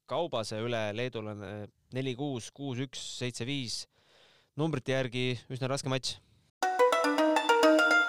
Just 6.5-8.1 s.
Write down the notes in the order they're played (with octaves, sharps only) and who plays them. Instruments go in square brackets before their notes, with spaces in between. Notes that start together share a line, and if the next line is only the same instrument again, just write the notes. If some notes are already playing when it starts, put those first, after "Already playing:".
[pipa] F#4
B4
E5
D4
D#4
A5
A#4
D#4
F5
F5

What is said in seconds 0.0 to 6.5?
Kaubase üle, leedulane neli-kuus, kuus-üks, seitse-viis. numbrite järgi üsna raske matš.